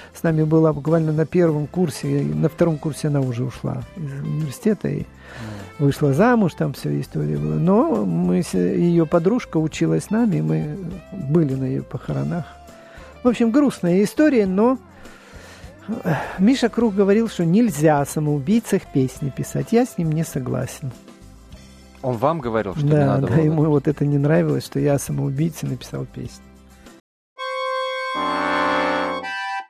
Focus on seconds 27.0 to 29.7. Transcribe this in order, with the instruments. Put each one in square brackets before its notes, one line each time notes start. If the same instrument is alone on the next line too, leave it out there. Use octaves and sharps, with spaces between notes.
[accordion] C5 C#6
[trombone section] F#2 C4 D4
[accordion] G5 A5 B5